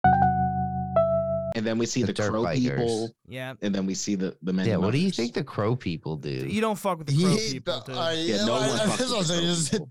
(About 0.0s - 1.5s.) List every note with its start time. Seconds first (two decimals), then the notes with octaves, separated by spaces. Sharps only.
0.04 E2 C3 F#3 F#5
0.13 G5
0.22 F#5
0.96 E5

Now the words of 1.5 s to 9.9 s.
And then we see The the, crow bikers. people, Yeah. and then we see the the men. yeah. and What do you think the crow people do? You don't fuck with the crow Yeah, people, dude. uh, Yeah, no I- one I- fucks I'm with the just people.